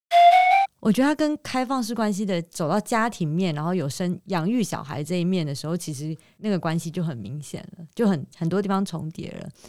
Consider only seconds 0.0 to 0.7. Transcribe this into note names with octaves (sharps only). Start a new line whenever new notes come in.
F5
F#5
G5